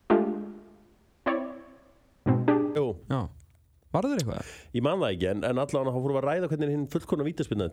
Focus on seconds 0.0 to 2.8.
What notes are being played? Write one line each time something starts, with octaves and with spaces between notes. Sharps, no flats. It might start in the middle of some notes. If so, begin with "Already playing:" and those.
G#3 A3 D4 F4 G4
C4 E4 C#5 D5
G#2 B2 C4
D4 G4 G#4